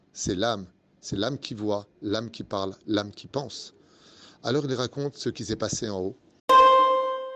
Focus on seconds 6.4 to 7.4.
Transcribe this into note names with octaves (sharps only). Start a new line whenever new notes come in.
C5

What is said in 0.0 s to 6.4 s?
c'est l'âme c'est l'âme qui voit, l'âme qui parle, l'âme qui pense. Alors il raconte ce qui s'est passé en haut